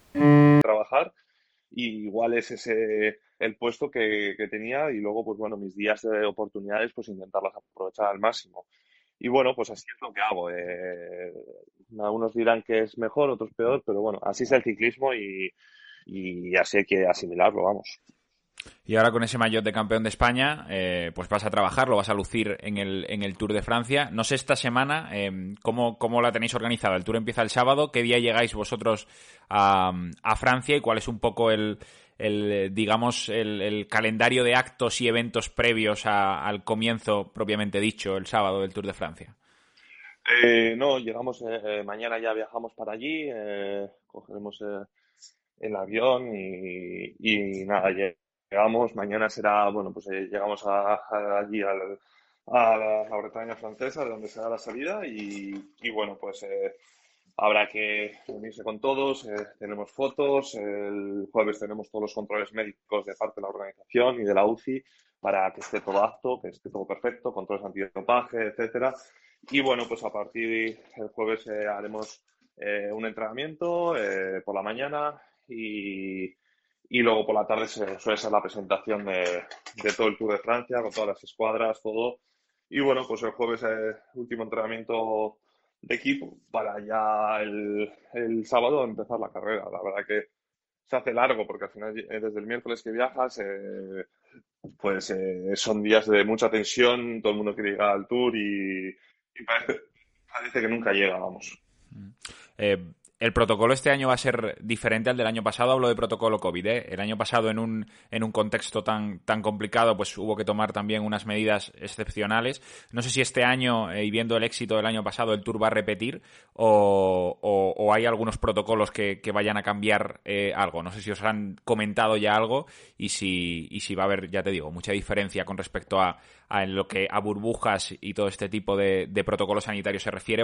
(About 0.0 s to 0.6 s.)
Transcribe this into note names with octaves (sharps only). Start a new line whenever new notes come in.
D3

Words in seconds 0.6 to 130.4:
trabajar y igual es ese el puesto que, tenía y luego, pues bueno, mis días de oportunidades, pues intentarlas aprovechar al máximo. Y bueno, pues así es lo que hago. Eh, algunos dirán que es mejor, otros peor, pero bueno, así es el ciclismo y, y así hay que asimilarlo, vamos. Y ahora con ese maillot de campeón de España, eh, pues vas a trabajar, lo vas a lucir en el, en el Tour de Francia. No sé esta semana eh, ¿cómo, cómo, la tenéis organizada. El Tour empieza el sábado. ¿Qué día llegáis vosotros a, a Francia y cuál es un poco el, el digamos, el, calendario de actos y eventos previos al comienzo propiamente dicho, el sábado del Tour de Francia? Eh, no, llegamos, mañana ya viajamos para allí, cogeremos el avión y, y nada, llegamos, mañana será, bueno, pues eh, llegamos allí al, a la, Bretaña francesa, de donde será la salida, y, bueno, pues eh, habrá que unirse con todos, eh, tenemos fotos, el jueves tenemos todos los controles médicos de parte de la organización y de la UCI para que esté todo apto, que esté todo perfecto, controles antidopaje, etcétera. Y bueno, pues a partir del jueves haremos un entrenamiento por la mañana y, y luego por la tarde se, suele ser la presentación de, todo el Tour de Francia, con todas las escuadras, todo. Y bueno, pues el jueves es último entrenamiento de equipo para ya el, el, sábado empezar la carrera. La verdad que se hace largo porque al final eh, desde el miércoles que viajas eh, pues eh, son días de mucha tensión, todo el mundo quiere llegar al tour y, parece, parece, que nunca llega, vamos. Eh, el protocolo este año va a ser diferente al del año pasado. Hablo de protocolo COVID. ¿eh? El año pasado, en un, en un contexto tan, tan complicado, pues hubo que tomar también unas medidas excepcionales. No sé si este año, eh, y viendo el éxito del año pasado, el Tour va a repetir o, o, hay algunos protocolos que, que vayan a cambiar eh, algo. No sé si os han comentado ya algo y si, y si va a haber, ya te digo, mucha diferencia con respecto a, a lo que a burbujas y todo este tipo de, de protocolos sanitarios se refiere.